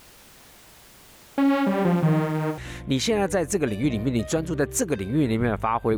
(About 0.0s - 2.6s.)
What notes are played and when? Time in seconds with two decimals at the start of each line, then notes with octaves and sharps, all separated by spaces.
1.38 C#4
1.67 G3
1.85 F3
2.03 D#3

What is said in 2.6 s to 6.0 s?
你现在在这个领域里面，你专注在这个领域里面的发挥。